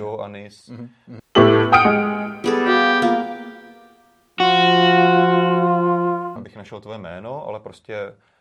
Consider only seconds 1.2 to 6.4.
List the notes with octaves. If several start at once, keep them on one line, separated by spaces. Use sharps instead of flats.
A2 A3 B3 G4 A4 F#7
F#5 G5 D#6 F6 C#7 D7
G#3
G3 B3 G#4 A4
F#4 G4 F5
A#3 F4
F3 F4 F#4